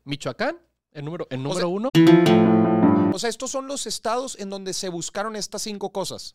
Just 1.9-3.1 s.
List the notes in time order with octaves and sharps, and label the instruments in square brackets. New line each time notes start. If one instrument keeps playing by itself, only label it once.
[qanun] E3
[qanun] F3 [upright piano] E4
[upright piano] A2 [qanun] F3
[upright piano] A2
A2
G2